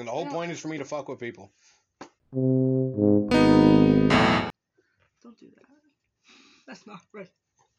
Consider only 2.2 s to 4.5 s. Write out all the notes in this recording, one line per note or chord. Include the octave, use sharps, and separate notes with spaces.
C3
G#2
G#1 B3 D#4
B1 E2 A2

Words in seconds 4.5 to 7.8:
Don't do that. That's not right.